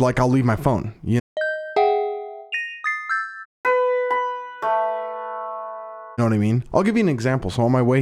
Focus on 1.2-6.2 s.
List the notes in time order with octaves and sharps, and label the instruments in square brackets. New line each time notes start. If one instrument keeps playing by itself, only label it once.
[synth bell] D#5 G6
G#4 E5 F#5 G5
A#6 D#7 F7
D#6 A6 C7
E6 G6 A6
[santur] B4
B5
A3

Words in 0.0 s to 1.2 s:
like, I'll leave my phone. You